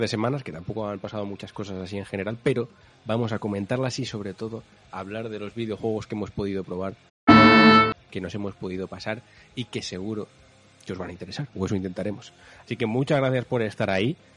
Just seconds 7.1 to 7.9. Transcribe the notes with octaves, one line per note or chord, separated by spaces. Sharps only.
D#2 A2 A4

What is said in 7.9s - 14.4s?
que nos hemos podido pasar y que seguro que os van a interesar, o eso intentaremos. Así que muchas gracias por estar ahí.